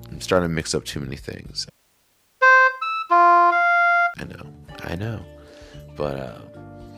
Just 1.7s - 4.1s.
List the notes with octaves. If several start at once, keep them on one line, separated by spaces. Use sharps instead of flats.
C5
E6
F4
F5